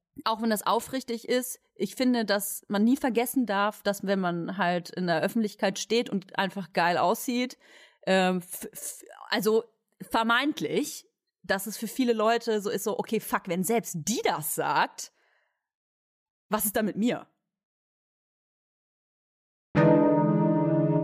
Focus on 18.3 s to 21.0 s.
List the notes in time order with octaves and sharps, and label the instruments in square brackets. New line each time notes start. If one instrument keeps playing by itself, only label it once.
[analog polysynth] D3 E3 G#3 D4 D#4